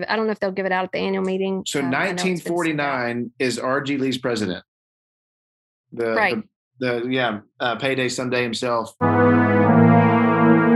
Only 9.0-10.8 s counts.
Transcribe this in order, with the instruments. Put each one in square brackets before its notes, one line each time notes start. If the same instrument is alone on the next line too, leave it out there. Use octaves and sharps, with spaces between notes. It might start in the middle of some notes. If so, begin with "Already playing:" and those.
Already playing: [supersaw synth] G#2 E3 B3
B3
A2 E3 A#3